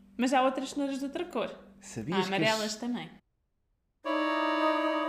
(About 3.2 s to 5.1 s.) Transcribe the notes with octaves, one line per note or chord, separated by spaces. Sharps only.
D#4 E4 C#5 D5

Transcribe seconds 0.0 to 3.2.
Mas há outras cenouras de outra cor. Há Sabias que amarelas as, também.